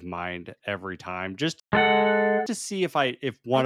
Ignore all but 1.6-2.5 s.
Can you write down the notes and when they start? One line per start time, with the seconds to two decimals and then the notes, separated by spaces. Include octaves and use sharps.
1.73 G#3 A4 F#5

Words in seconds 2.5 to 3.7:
to see if I if one I